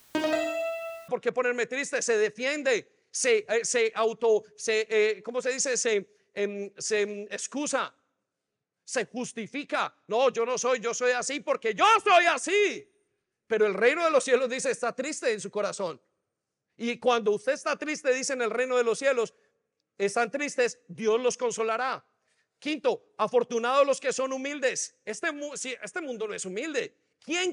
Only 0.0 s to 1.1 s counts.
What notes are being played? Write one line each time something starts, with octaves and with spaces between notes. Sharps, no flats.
D#4
D#5
E5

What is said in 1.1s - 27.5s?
por qué ponerme triste, se defiende, se, eh, se auto, se, eh, ¿cómo se dice? Se, em, se excusa. se justifica. No, yo no soy, yo soy así porque yo soy así. Pero el reino de los cielos dice, está triste en su corazón. Y cuando usted está triste, dice en el reino de los cielos, están tristes, Dios los consolará. Quinto, afortunados los que son humildes. Este, este mundo no es humilde. ¿Quién